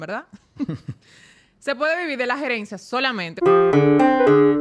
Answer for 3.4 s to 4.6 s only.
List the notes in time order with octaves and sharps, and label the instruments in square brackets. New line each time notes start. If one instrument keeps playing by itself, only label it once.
[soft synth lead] F4
[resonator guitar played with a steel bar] F3 [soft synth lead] G4
[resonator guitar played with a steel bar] D3 [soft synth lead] G#4
[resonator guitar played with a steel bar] C4
[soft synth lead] B4
[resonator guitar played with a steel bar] D3 [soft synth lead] G#4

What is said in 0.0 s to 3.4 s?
¿verdad? Se puede vivir de la gerencia solamente.